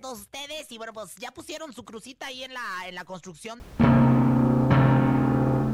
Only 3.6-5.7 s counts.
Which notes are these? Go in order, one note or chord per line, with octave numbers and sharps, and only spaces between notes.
D2 C3 A#3
D2 C3 A3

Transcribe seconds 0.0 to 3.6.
todos ustedes. Y bueno, pues ya pusieron su crucita ahí en la, en la construcción